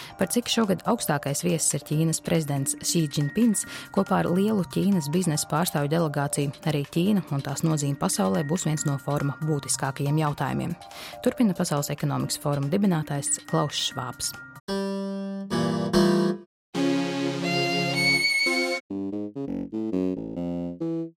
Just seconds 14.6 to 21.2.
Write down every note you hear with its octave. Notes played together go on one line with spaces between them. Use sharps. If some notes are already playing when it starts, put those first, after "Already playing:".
G3
G2 A#2 E3
E3 F3 G3 A3 D#4 E4
C#3 F3 C#4
F5
C#7
C4 F4
G2
G#2
C#3
F#1
A2
F#2
A1
F2
E3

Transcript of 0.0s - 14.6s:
Par cik šogad augstākais viesis ir Ķīnas prezidents Xi Jinpings, kopā ar lielu Ķīnas biznesa pārstāvju delegāciju, arī Ķīna un tās nozīme pasaulē būs viens no foruma būtiskākajiem jautājumiem. Turpina Pasaules ekonomikas fóruma dibinātājs Klaus Švāps.